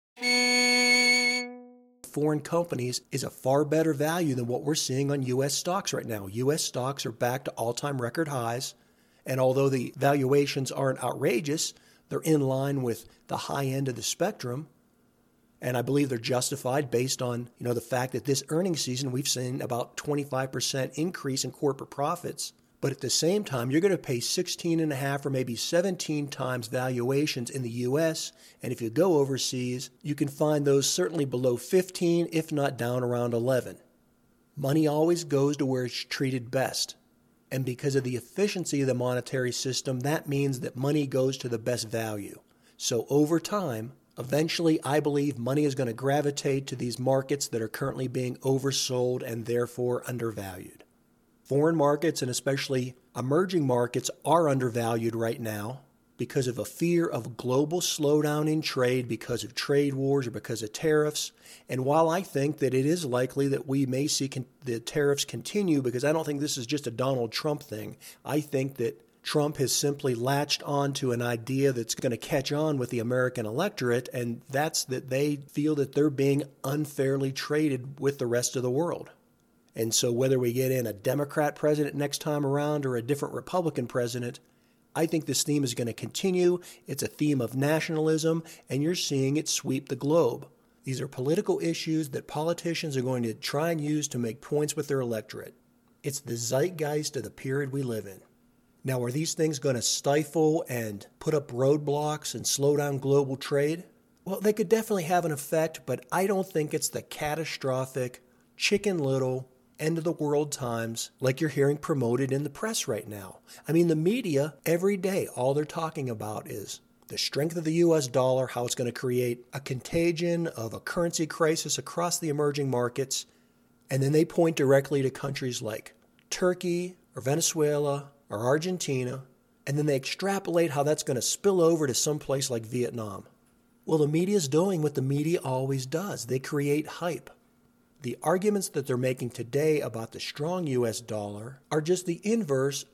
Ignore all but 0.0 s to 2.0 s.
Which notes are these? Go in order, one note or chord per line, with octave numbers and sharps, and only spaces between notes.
B3 C#7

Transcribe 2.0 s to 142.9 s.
foreign companies is a far better value than what we're seeing on U.S. stocks right now. U.S. stocks are back to all time record highs. And although the valuations aren't outrageous, they're in line with the high end of the spectrum. And I believe they're justified based on, you know, the fact that this earnings season we've seen about 25% increase in corporate profits. But at the same time, you're going to pay 16 and a half or maybe 17 times valuations in the US. And if you go overseas, you can find those certainly below 15, if not down around 11. Money always goes to where it's treated best. And because of the efficiency of the monetary system, that means that money goes to the best value. So over time, eventually, I believe money is going to gravitate to these markets that are currently being oversold and therefore undervalued. Foreign markets and especially emerging markets are undervalued right now because of a fear of global slowdown in trade because of trade wars or because of tariffs. And while I think that it is likely that we may see con- the tariffs continue, because I don't think this is just a Donald Trump thing, I think that Trump has simply latched on to an idea that's going to catch on with the American electorate, and that's that they feel that they're being unfairly traded with the rest of the world. And so, whether we get in a Democrat president next time around or a different Republican president, I think this theme is going to continue. It's a theme of nationalism, and you're seeing it sweep the globe. These are political issues that politicians are going to try and use to make points with their electorate. It's the zeitgeist of the period we live in. Now, are these things going to stifle and put up roadblocks and slow down global trade? Well, they could definitely have an effect, but I don't think it's the catastrophic, chicken little, end of the world times like you're hearing promoted in the press right now. I mean, the media, every day, all they're talking about is the strength of the US dollar, how it's going to create a contagion of a currency crisis across the emerging markets. And then they point directly to countries like Turkey or Venezuela or Argentina. And then they extrapolate how that's going to spill over to some place like Vietnam. Well, the media is doing what the media always does they create hype. The arguments that they're making today about the strong US dollar are just the inverse